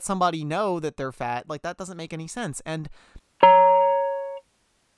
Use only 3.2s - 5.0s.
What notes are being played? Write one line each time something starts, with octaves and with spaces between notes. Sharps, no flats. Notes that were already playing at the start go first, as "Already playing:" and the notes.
C#5 A#5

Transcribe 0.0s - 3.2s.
somebody know that they're fat. Like that doesn't make any sense. And